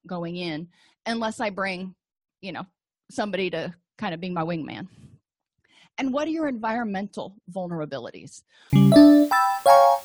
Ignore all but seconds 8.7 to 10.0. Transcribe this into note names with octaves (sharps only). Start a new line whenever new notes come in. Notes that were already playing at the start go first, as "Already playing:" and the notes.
C#3 G3
D4 D5 E5
G5 B5 E6 A6
C#5 F5 G5 G#5 A#5 C#6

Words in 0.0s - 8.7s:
going in unless i bring you know somebody to kind of be my wingman. And what are your environmental vulnerabilities?